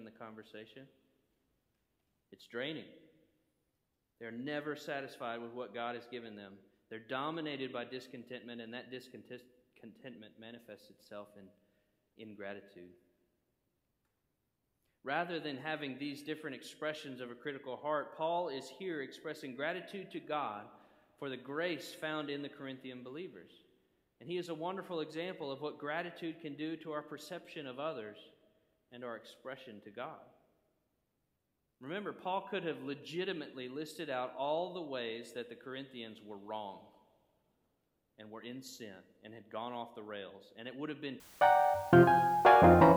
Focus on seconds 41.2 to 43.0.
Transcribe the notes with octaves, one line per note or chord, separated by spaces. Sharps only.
D5 F#5 G5 A#5
C3 F3 F4 F6 G6
G#5
F#4 A#4 D5 F5 G#5
F2 C4 D#4 F4
E3 C#4 C5 A#5 B5